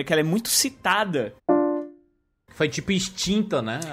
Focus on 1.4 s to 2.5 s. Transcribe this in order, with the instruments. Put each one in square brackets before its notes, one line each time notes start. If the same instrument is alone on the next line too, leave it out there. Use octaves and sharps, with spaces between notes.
[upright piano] D4 F4